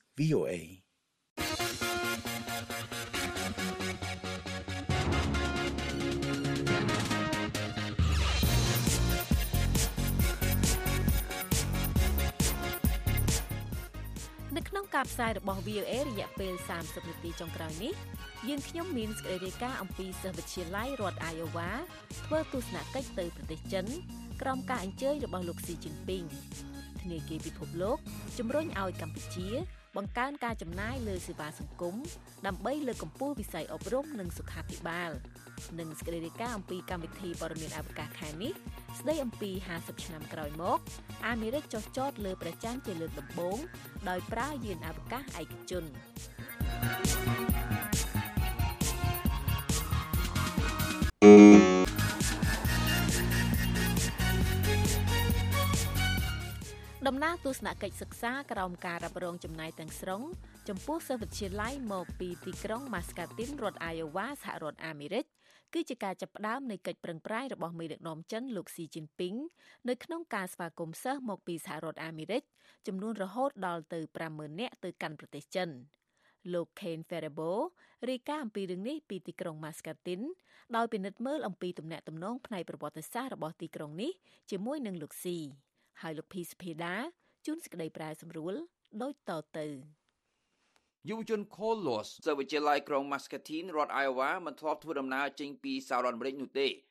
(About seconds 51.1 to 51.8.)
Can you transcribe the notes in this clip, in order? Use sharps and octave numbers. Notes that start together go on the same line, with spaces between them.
G#2
G#2
F#2